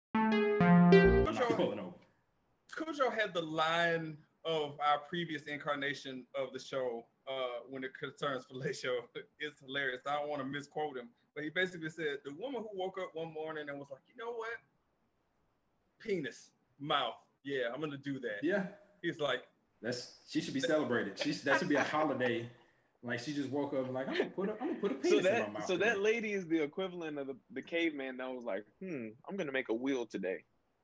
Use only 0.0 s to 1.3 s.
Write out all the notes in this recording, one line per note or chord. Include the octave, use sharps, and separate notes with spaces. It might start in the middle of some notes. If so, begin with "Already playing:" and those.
A3
G#4
F3
G4
A#1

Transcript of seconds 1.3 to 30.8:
I'm not pulling over. Khujoe had the line of our previous incarnation of the show uh, when it concerns fellatio. It's hilarious. I don't want to misquote him, but he basically said the woman who woke up one morning and was like, you know what? Penis, mouth. Yeah, I'm gonna do that. Yeah, He's like, that's she should be celebrated. She that should be a holiday. Like she just woke up like I'm gonna put a, I'm gonna put a penis So in my that mouth. so that today." lady is the equivalent of the, the caveman that was like, hmm, I'm gonna make a wheel today.